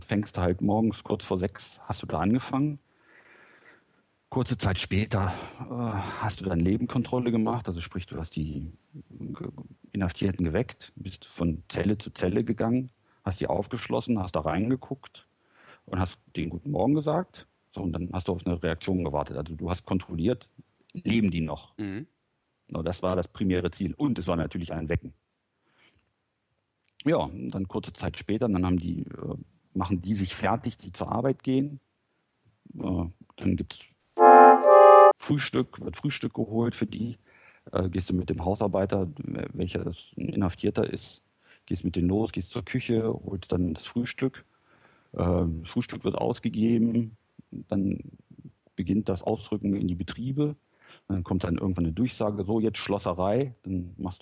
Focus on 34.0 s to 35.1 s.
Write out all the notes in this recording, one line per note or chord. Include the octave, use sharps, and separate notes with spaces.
B3 C4 F4 A4 D5 G#5
G4 G#4 C5 D5